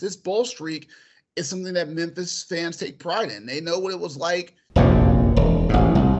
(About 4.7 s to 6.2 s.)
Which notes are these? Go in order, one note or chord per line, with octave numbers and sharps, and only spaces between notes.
F1 A#1 F#2 C3
E1
A1 G#2
C2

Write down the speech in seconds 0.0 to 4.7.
This bowl streak is something that Memphis fans take pride in. They know what it was like